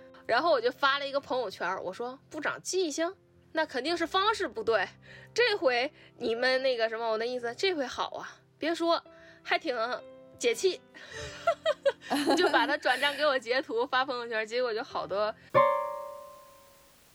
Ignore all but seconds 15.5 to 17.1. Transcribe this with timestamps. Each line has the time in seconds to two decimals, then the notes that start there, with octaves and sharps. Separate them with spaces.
15.54 C#5 D5 A#5 C6